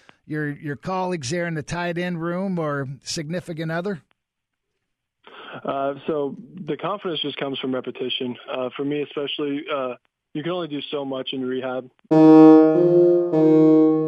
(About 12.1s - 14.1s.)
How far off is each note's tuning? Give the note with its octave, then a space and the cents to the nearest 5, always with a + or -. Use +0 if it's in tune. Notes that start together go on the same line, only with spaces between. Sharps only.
D#3 +20
F3 +5
D#3 +15